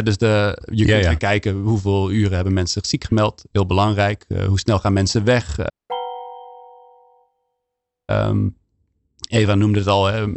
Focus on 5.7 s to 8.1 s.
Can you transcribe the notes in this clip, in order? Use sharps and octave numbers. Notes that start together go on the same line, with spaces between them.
B4 F#5 G5 A#5 B5 G7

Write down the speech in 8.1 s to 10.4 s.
Um, Eva noemde het al.